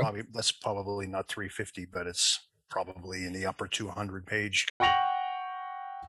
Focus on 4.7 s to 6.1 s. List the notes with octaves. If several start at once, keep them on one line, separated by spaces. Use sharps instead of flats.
F#5 G5 C#6 A#6 F7 F#7